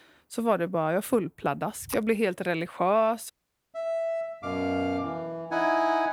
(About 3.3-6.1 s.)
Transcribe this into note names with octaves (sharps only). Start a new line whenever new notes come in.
E5
F#2 B2 F5 D6
E3
D#4 E4 F#5 G#5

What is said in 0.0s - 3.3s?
så var det bara, jag full pladask. Jag blev helt religiös.